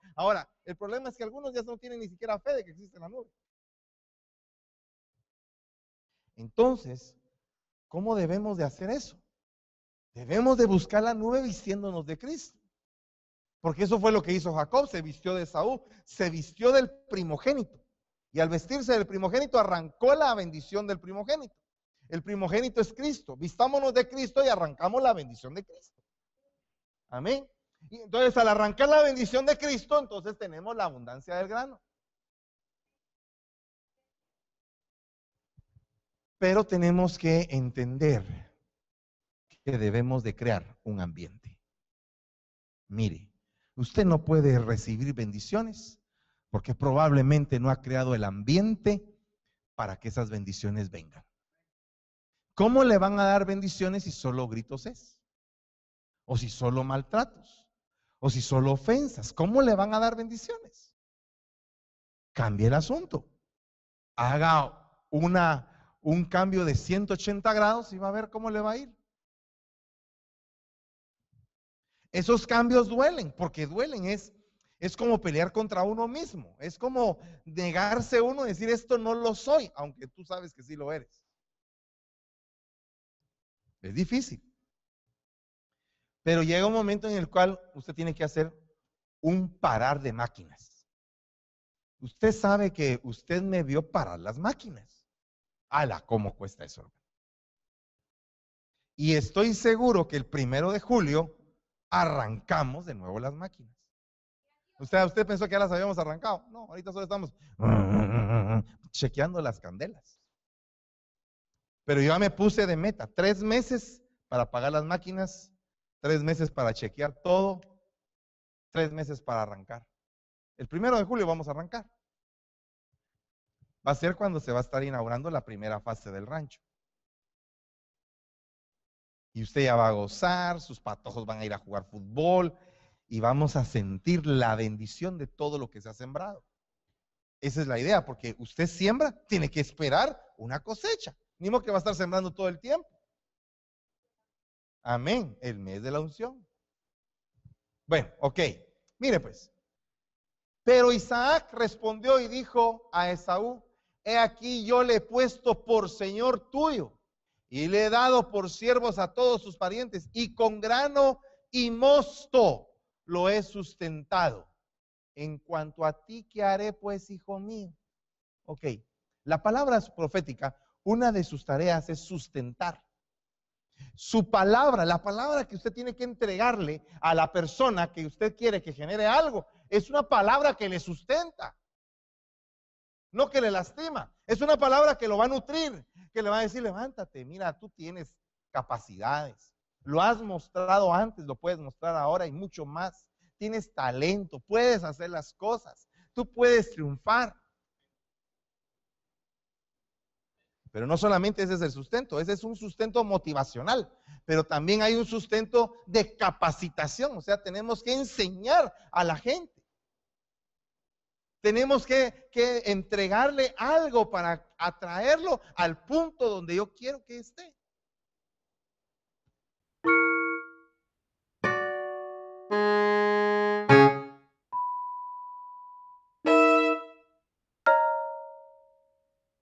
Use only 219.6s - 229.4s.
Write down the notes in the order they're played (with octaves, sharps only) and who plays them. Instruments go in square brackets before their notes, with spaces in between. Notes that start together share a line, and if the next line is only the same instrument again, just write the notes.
[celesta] E4 A#4 C#6 F6 C#7
[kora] F#4 D5
[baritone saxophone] G#3
[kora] C#3 G#4 [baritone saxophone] C#4
[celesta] B5
[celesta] D#4 A#4 B5 [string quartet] E5
[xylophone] C#5 D#5 A#5 F6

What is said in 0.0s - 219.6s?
Ahora, el problema es que algunos ya no tienen ni siquiera fe de que existe la nube. Entonces, ¿cómo debemos de hacer eso? Debemos de buscar la nube vistiéndonos de Cristo. Porque eso fue lo que hizo Jacob, se vistió de Saúl, se vistió del primogénito. Y al vestirse del primogénito arrancó la bendición del primogénito. El primogénito es Cristo. Vistámonos de Cristo y arrancamos la bendición de Cristo. Amén. Y entonces al arrancar la bendición de Cristo, entonces tenemos la abundancia del grano. Pero tenemos que entender que debemos de crear un ambiente. Mire, Usted no puede recibir bendiciones porque probablemente no ha creado el ambiente para que esas bendiciones vengan. ¿Cómo le van a dar bendiciones si solo gritos es? O si solo maltratos? O si solo ofensas? ¿Cómo le van a dar bendiciones? Cambie el asunto. Haga una, un cambio de 180 grados y va a ver cómo le va a ir. Esos cambios duelen, porque duelen, es, es como pelear contra uno mismo, es como negarse uno decir esto no lo soy, aunque tú sabes que sí lo eres. Es difícil. Pero llega un momento en el cual usted tiene que hacer un parar de máquinas. Usted sabe que usted me vio parar las máquinas. ¡Hala! ¿Cómo cuesta eso? Y estoy seguro que el primero de julio arrancamos de nuevo las máquinas. ¿Usted, usted pensó que ya las habíamos arrancado? No, ahorita solo estamos chequeando las candelas. Pero yo ya me puse de meta, tres meses para pagar las máquinas, tres meses para chequear todo, tres meses para arrancar. El primero de julio vamos a arrancar. Va a ser cuando se va a estar inaugurando la primera fase del rancho. Y usted ya va a gozar, sus patojos van a ir a jugar fútbol y vamos a sentir la bendición de todo lo que se ha sembrado. Esa es la idea, porque usted siembra, tiene que esperar una cosecha. Modo que va a estar sembrando todo el tiempo. Amén, el mes de la unción. Bueno, ok, mire pues. Pero Isaac respondió y dijo a Esaú, he aquí yo le he puesto por Señor tuyo y le he dado por siervos a todos sus parientes y con grano y mosto lo he sustentado. En cuanto a ti, ¿qué haré pues, hijo mío? Ok, la palabra profética, una de sus tareas es sustentar. Su palabra, la palabra que usted tiene que entregarle a la persona que usted quiere que genere algo, es una palabra que le sustenta, no que le lastima. Es una palabra que lo va a nutrir, que le va a decir, levántate, mira, tú tienes capacidades. Lo has mostrado antes, lo puedes mostrar ahora y mucho más. Tienes talento, puedes hacer las cosas, tú puedes triunfar. Pero no solamente ese es el sustento, ese es un sustento motivacional, pero también hay un sustento de capacitación, o sea, tenemos que enseñar a la gente. Tenemos que, que entregarle algo para atraerlo al punto donde yo quiero que esté.